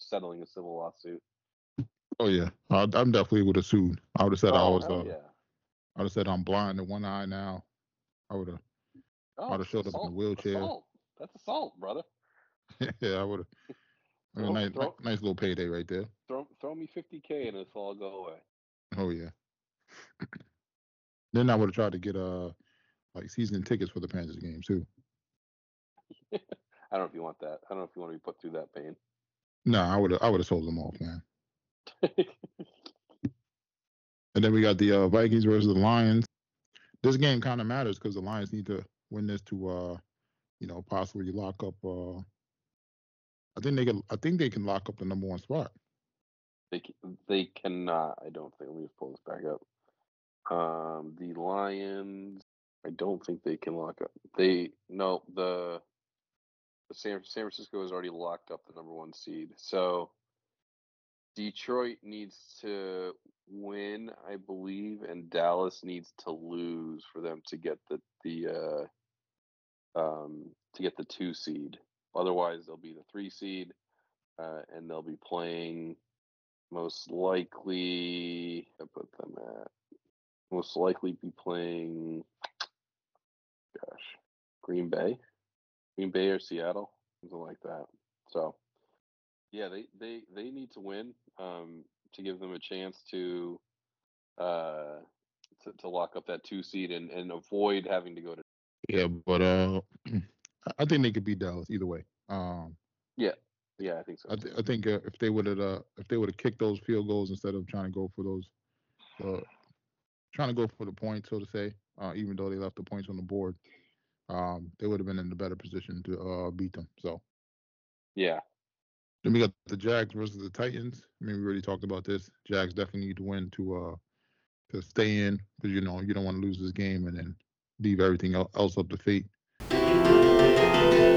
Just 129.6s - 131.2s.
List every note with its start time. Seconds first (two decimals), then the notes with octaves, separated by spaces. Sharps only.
129.70 C3 E4 F#4
129.87 F3
130.05 A3 F4 G4
130.22 C3
130.39 C3 G4 A4
130.56 F3 G#4 A#4
130.74 A3 A4 B4
130.91 C3 A4 B4